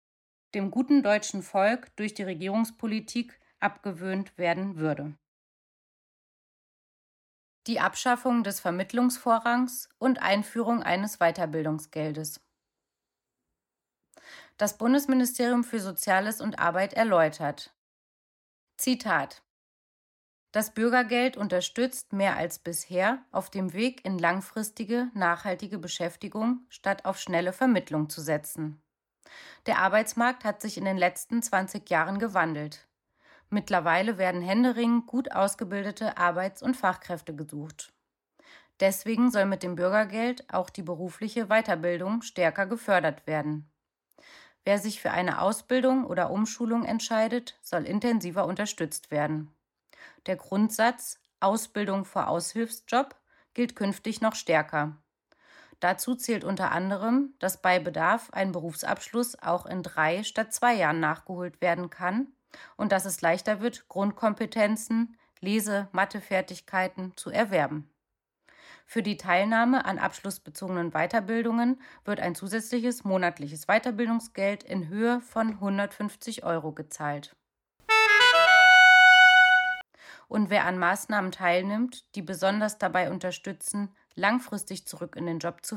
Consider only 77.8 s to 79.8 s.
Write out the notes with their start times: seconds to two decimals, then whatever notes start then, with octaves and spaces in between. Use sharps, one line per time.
77.89 A4
78.07 G#4
78.20 B4
78.33 E5
78.47 F#5